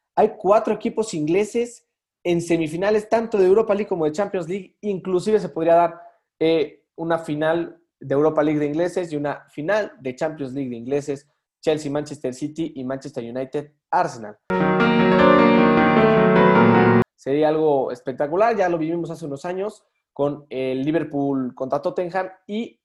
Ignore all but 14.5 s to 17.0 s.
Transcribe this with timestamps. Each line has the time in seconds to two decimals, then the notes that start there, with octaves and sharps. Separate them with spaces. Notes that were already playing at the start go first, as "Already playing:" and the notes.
Already playing: F#3 A#4
14.60 D#3
14.80 A#3 A#4
14.99 F#3
15.12 C#5
15.18 D4 C5
15.39 A#3
15.58 D#3
15.77 D#3
15.97 A3
16.17 F#3
16.36 F#3 B4
16.55 A#2 A#4
16.74 A#2 F#4